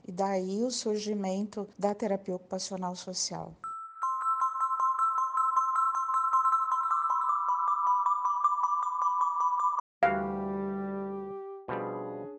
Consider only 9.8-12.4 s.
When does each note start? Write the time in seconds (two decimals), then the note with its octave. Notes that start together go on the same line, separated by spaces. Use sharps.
10.03 D2 E3 G3 F#4 G4 F5
11.68 B2 F3 G3 C#4 D4 G#4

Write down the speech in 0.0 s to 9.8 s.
E daí o surgimento da terapia ocupacional social.